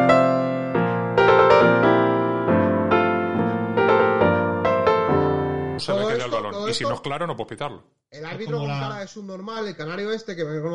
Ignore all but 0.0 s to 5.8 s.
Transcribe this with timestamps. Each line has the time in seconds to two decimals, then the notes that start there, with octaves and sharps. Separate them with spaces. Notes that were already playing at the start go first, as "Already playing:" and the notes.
Already playing: C3 F3 C4 D5 F5
0.09 C5 E5
0.75 A#2 F3 A#3
1.18 G4 A#4
1.28 A4 C5
1.39 A4 C5
1.50 A#4 D5
1.61 A#2 F3 C4 A#4 D5
1.83 E4 G4
2.48 G2 F3 A3 C4
2.91 F4 A4
3.34 A2 F3 A#3
3.77 G4 A#4
3.88 A4 C5
3.99 G4 A#4
4.21 G2 F3 A#3 A#4 D5
4.65 C5 E5
4.87 A4 C5
5.08 F2 D3 G3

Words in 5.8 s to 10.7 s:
se ve que da el balón. Y si esto- no es claro, no puedo pitarlo. El árbitro con la- cara de subnormal, el canario este, que me